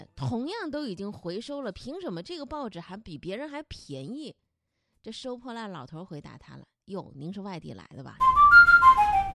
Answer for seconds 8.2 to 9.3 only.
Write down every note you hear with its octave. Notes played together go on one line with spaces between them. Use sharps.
C6
D6
F6
F6
C6
G#5
G5